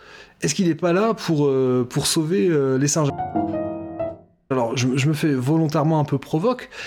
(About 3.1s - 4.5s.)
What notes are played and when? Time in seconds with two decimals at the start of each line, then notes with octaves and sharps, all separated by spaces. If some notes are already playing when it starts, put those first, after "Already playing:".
Already playing: F2 D3 F3 F5
3.18 F#5
3.35 G#2 E3 F5
3.53 D#5
3.99 E5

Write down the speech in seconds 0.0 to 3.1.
Est-ce qu'il n'est pas là pour, euh, pour sauver euh, les singes?